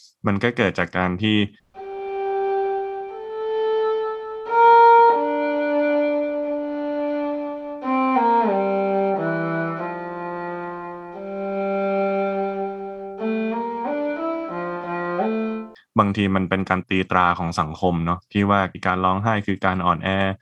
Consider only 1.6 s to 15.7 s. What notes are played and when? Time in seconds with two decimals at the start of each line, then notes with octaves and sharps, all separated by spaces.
1.80 G4
3.14 A4
4.48 A#4
5.16 D4
6.49 D4
7.83 C4
8.16 A#3
8.49 G3
9.17 E3
9.85 F3
11.18 G3
13.19 A3
13.52 A#3
13.85 D4
14.19 E4
14.52 F3
14.87 F3
15.20 A3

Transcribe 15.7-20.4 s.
บางทีมันเป็นการตีตราของสังคมเนาะที่ว่าการร้องไห้คือการอ่อนแอ